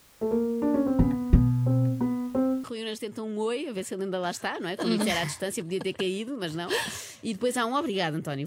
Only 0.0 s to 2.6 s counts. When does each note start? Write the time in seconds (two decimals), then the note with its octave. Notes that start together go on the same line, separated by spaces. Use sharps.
0.21 A3
0.31 A#3
0.62 D4
0.74 C#4
0.86 C4
0.99 C#3 B3
1.33 B2
1.66 C4
2.01 B3
2.35 C4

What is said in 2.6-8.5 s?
Rui Unas tenta um oi, a ver se ele ainda lá está, não é? Como isso era à distância, podia ter caído, mas não. E depois há um obrigado, António.